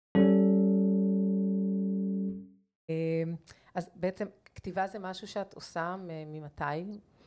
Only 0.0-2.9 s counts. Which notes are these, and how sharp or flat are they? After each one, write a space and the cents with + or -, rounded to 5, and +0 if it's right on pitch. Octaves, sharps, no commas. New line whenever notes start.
G3 -15 C#4 +0 A4 +0